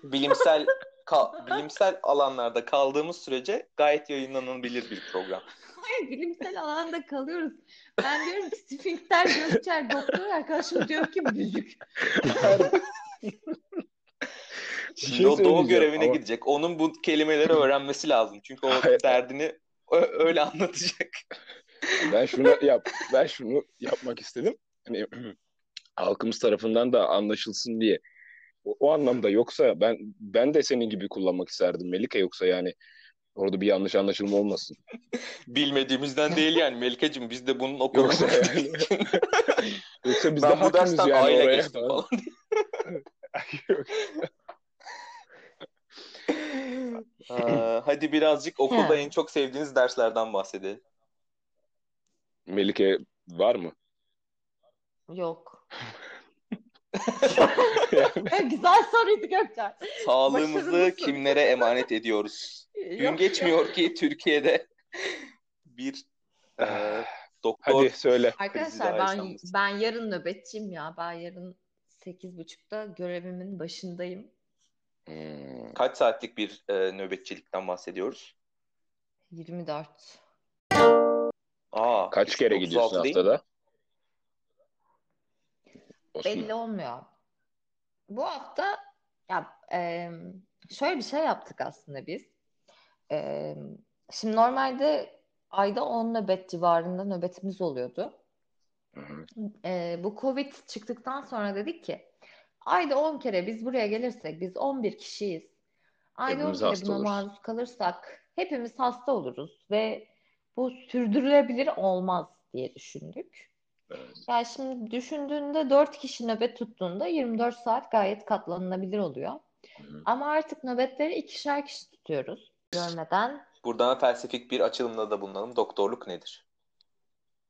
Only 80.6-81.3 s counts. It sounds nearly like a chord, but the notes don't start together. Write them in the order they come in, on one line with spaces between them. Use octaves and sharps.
G4 D4 A#3